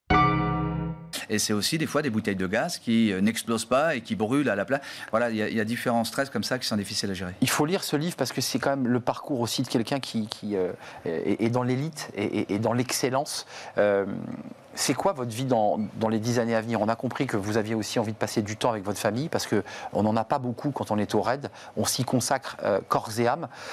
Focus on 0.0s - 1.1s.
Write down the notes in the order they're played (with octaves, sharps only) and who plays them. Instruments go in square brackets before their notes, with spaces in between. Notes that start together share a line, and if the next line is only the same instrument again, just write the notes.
[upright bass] C2 C#3 [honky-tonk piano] G#2 B6 [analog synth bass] E3 [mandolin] F#5 D6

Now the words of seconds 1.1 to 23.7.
Et c'est aussi des fois des bouteilles de gaz qui n'explosent pas et qui brûlent à la place. Voilà, il y, a- y a différents stress comme ça qui sont difficiles à gérer. Il faut lire ce livre parce que c'est quand même le parcours aussi de quelqu'un qui, euh, est, dans l'élite et dans l'excellence. Euh, c'est quoi votre vie dans, dans les dix années à venir? On a compris que vous aviez aussi envie de passer du temps avec votre famille parce que on n'en a pas beaucoup quand on est au raid. On s'y consacre euh, corps et âme.